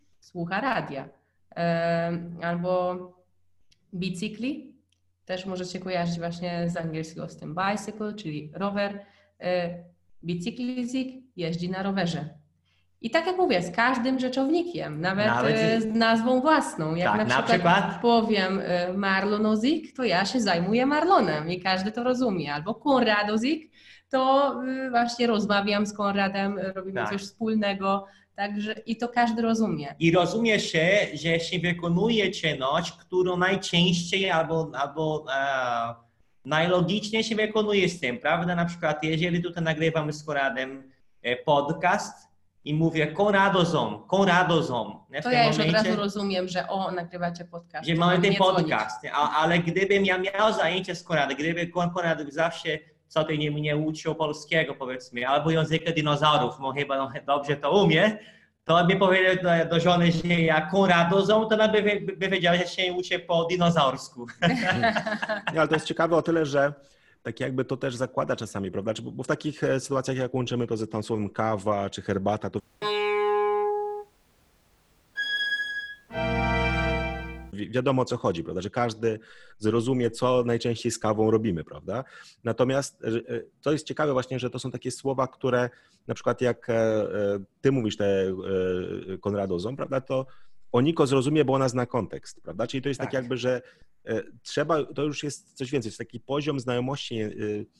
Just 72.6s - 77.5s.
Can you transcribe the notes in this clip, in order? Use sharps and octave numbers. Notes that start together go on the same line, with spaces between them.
G#3
G#6
B1 E3 A#3 E5 G5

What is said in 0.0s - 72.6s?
słucha radia. Albo bicykli. Też możecie kojarzyć właśnie z angielskiego z tym bicycle, czyli rower. E, bicyklizik jeździ na rowerze. I tak jak mówię, z każdym rzeczownikiem, nawet, Nawet i- z nazwą własną. Jak Tak, na, na przykład przykład? powiem e, Marlonozik, to ja się zajmuję Marlonem i każdy to rozumie. Albo Konradozik, to właśnie rozmawiam z Konradem, robimy Tak. coś wspólnego, także i to każdy rozumie. I rozumie się, że się wykonuje czynność, którą najczęściej albo, albo e, najlogiczniej się wykonuje z tym, prawda? Na przykład, jeżeli tutaj nagrywamy z Konradem e, podcast i mówię Konradozom, Konradozom. nie? W To ja już od momencie- razu rozumiem, że o, nagrywacie podcast. że mamy mam ten podcast, ale gdybym ja miał zajęcie z Konradem, gdyby Kon- Konrad zawsze co tydzień mnie uczył polskiego powiedzmy, albo języka dinozaurów, bo chyba on dobrze to umie, to by powiedział do, do żony, że ja Konradozą, to ona by, by, by wiedziała, że się uczy po dinozaursku. Nie, ale to jest ciekawe o tyle, że tak jakby to też zakłada czasami, prawda? Bo w takich e, sytuacjach, jak łączymy to ze tam słowem kawa czy herbata, to